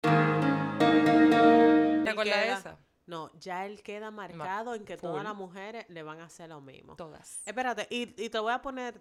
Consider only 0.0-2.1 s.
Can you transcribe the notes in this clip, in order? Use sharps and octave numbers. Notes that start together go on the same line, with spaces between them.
G#2 D#3 A#3
C#4
A#3 D#4
A#3 D#4
A#3 D#4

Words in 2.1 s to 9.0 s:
recordar queda- esa. No, ya él queda marcado en que todas las mujeres le van a hacer lo mismo. Todas. Espérate, y, y te voy a poner